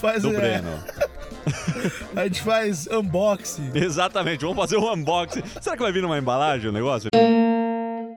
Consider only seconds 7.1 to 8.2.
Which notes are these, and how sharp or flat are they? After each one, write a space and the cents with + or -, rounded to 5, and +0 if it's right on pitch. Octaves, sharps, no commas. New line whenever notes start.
A#3 -30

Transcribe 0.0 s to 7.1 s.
do é. Breno. A gente faz unboxing. Exatamente, vamos fazer um unboxing. Será que vai vir numa embalagem o negócio?